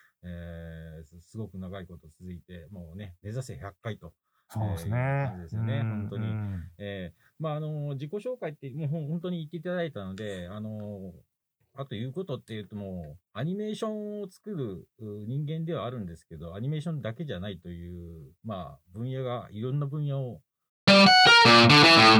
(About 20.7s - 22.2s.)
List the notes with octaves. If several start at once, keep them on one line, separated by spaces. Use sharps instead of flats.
G3
F#5
A#4
A#2
D3
E3
A2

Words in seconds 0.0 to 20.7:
えーすすごく長いこと続いて、もうね、目指せ100回と そうですえーね。感じですよねうん本当に。うん。えーまあ、あの、自己紹介って、もう本当に言っていただいたので、あの、あと言うことっていうともう、アニメーションを作るう人間ではあるんですけど、アニメーションだけじゃないという、まあ、分野が、いろんな分野を